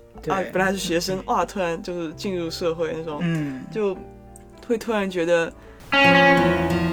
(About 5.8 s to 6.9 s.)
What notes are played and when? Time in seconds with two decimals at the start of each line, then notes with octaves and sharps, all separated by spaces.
5.93 C#4
6.04 F3
6.15 C#4
6.37 E2
6.70 F3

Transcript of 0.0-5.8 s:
啊，本来是学生，哇，突然就是进入社会那种，嗯，就会突然觉得。